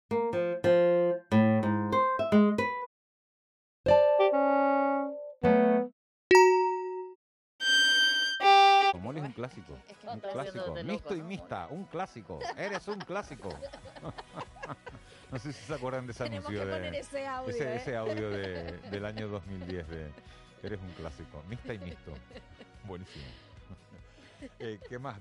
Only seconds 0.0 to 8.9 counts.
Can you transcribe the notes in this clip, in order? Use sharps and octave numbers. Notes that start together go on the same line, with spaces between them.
A#3
F3
F3
A2
G#2
C5
E5
G#3
B4
C5 D5 A5
G4
C#4
F#3 A3 B3
F#4 A#5
G6
G4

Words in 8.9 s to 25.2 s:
mixto, Molly es un clásico. Es que Un clásico. Mixto y mixta, un clásico. Eres un clásico. no sé si se acuerdan de ese Tenemos anuncio que de poner ese audio, ese, ¿eh? ese audio de- del año 2010 de Eres un clásico. Mixta y mixto. Buenísimo. Eh, ¿Qué más?